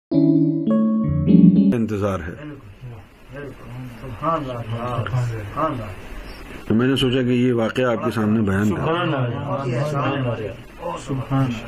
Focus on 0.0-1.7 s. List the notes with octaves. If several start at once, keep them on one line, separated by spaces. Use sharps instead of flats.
D#3 C#4 D4 E4
A3 C#5
F2 D3
E3 F3 G3 A3 C#4 D4
G3 G#3 C#4